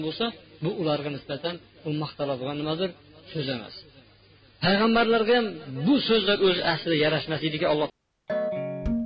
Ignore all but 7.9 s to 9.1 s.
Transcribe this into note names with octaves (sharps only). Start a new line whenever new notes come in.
F#3 A3 B3 D#5
C#3 F#3
A#3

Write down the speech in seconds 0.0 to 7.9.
bo'lsa bu ularga nisbatan u maqtaladigan nimadir so'z emas. Payg'ambarlarga ham bu so'zlar o'zi aslida yarashmas alloh